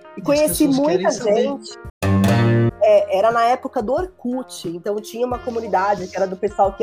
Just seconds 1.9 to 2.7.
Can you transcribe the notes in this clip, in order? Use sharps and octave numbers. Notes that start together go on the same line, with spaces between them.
G2
A2
A#2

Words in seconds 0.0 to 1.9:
E conheci muita gente.